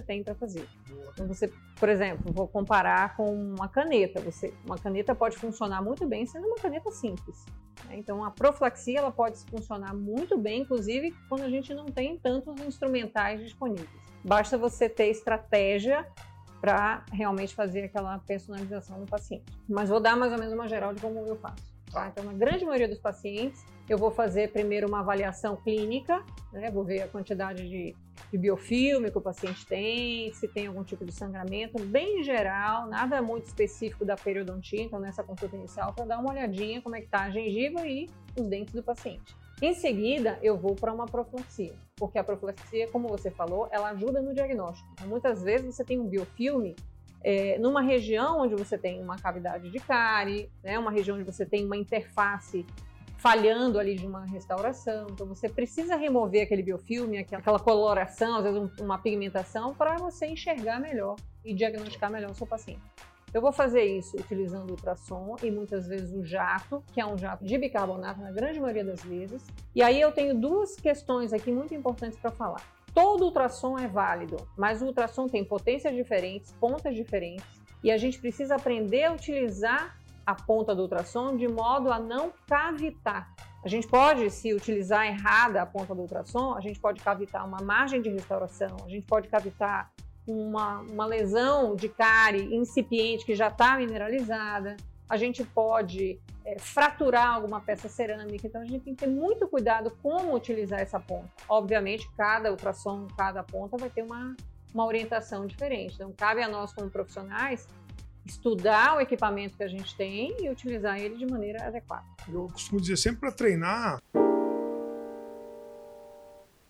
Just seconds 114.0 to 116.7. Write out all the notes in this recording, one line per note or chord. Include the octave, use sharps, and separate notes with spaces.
A#3 D4 E4 G4 G#4 A#4